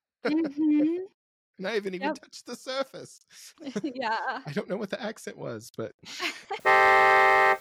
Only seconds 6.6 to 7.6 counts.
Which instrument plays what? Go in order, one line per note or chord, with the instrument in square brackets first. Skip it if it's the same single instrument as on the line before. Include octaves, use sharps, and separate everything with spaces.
[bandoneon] G4 A4 C5 D#5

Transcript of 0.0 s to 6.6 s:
Mhm. And I haven't even Yep. touched the surface. yeah. I don't know what the accent was, but